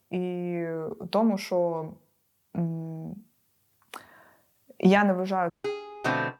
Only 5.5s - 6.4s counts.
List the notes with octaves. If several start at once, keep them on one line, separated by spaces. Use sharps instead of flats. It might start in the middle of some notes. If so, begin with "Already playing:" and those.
G#4
B2 D3 F3 A3 B3 C4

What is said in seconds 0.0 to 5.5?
і тому, що. м, я не вважаю